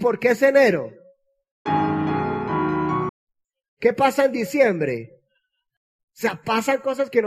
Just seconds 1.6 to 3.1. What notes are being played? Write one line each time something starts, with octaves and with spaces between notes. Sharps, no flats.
G#1 F#2 D#3 G#3 G#5
B1 B2 G#3 G#5
D#2 D#3 F#3 B5
B5
B2 F#3 C#6